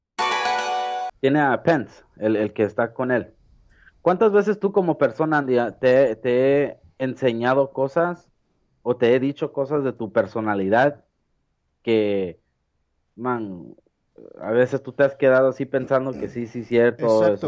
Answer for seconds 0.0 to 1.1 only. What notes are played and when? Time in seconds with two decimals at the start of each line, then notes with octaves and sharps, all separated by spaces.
0.19 F#4 B4 D5 A5 C#6
0.31 G#5 B5
0.45 F#5
0.59 F#5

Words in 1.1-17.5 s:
tiene a Pence, el, el que está con él? ¿Cuántas veces tú como persona Andy, te, te he enseñado cosas o te he dicho cosas de tu personalidad que, man, a veces tú te has quedado así pensando que sí, sí, cierto, Exacto.